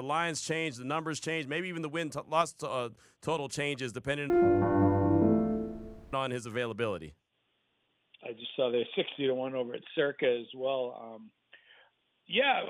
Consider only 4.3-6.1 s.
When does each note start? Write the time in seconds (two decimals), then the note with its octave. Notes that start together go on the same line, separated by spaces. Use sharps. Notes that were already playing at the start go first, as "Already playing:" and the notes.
Already playing: F4
4.42 G2
4.62 G2
4.82 G2
5.01 E3
5.22 A3